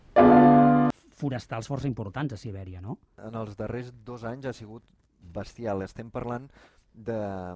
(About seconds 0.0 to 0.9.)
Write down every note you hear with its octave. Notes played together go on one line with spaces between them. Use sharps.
D3 B3 F4 G#4 D5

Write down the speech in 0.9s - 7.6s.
forestals força importants a Sibèria, no? En els darrers dos anys ha sigut bestial. Estem parlant de...